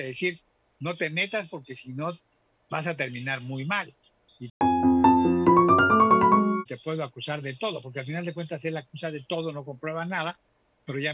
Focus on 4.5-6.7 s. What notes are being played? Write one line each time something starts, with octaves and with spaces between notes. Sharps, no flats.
F2 G#5
F2
F2 A5
F3
F3 B5
C#6
F#2 D6
F6
A3 D6
C#6
F#3 C#6
B5
G#3 C#6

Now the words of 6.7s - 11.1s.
te puedo acusar de todo, porque al final de cuentas él acusa de todo, no comprueba nada pero ya